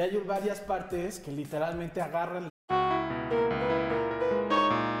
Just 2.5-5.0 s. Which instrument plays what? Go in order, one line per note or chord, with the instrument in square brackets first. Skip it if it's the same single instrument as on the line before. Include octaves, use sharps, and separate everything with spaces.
[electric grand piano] C#2 [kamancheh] F#4
[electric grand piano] E4
B2
[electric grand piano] A#3 [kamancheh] A#4
[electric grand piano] C#2
[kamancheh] B4
[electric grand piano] E4
[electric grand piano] A#2 [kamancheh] A#4
[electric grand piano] A#4
[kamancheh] B4
[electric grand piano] G#3
[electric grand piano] D#4 [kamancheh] C#5
[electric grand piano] A#2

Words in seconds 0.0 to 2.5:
hay varias partes que literalmente agarran